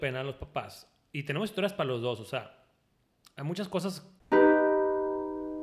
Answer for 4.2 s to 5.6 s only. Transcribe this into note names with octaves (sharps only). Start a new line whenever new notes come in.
D#4 G4 B4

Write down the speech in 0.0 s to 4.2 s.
pena a los papás. Y tenemos historias para los dos, o sea, hay muchas cosas